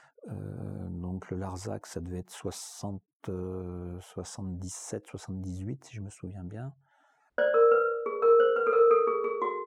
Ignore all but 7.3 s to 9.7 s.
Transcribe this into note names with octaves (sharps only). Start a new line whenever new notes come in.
C5 D5
A#4
B4
G#4
A#4
C5
B4
A4
A#4
A4
G#4
G#4
F#4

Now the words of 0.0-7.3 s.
donc le Larzac, ça devait être 60, 77, 78 si je me souviens bien,